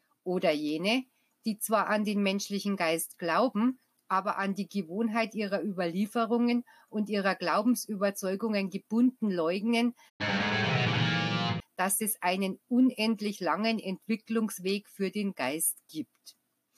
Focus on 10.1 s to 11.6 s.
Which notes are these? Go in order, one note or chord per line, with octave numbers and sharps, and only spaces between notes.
G#2
G2 G#3
G#2 A3
A2 G3
A#2 E3
C3
B2 F3
A#2 D#3
B2
A#2 E3
F3
F#3
F3